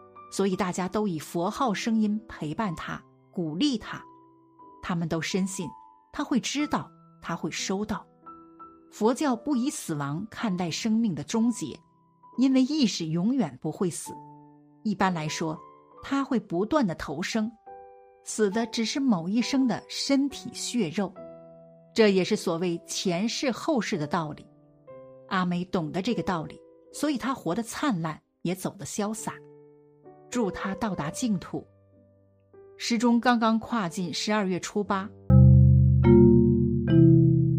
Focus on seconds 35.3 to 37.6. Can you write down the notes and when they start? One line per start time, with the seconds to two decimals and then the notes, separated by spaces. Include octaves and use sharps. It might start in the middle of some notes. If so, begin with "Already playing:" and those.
Already playing: E2 C3 G3
36.03 C#3 G3 A#3 F4
36.88 C3 E3 G#3 E4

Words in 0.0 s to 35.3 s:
所以大家都以佛号声音陪伴他，鼓励他。他们都深信，他会知道，他会收到。佛教不以死亡看待生命的终结，因为意识永远不会死。一般来说，他会不断的投生，死的只是某一生的身体血肉。这也是所谓前世后世的道理。阿梅懂得这个道理，所以她活得灿烂，也走得潇洒。助他到达净土。时钟刚刚跨进十二月初八，